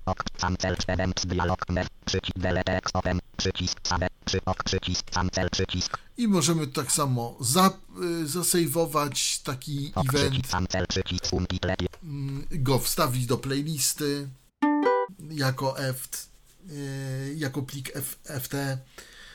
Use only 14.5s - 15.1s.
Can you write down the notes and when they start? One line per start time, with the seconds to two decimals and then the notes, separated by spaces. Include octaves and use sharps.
14.62 D4
14.83 G4 B4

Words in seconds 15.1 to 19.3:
jako eft, jako plik FT